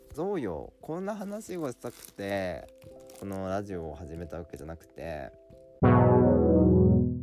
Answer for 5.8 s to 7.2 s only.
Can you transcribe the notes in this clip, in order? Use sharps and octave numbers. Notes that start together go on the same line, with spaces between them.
E2 G#2 B2 F#3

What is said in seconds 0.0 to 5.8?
そうよ。こんな話をしたくてこのラジオを始めたわけじゃなくて